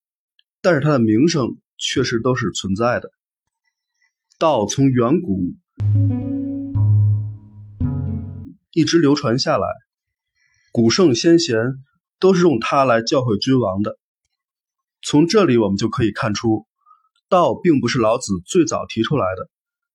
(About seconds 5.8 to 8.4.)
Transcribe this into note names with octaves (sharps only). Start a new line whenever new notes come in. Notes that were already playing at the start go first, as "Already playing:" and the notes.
Already playing: G#2
C#4
B3
C#4
G#2
F#2 C#3 B3
A3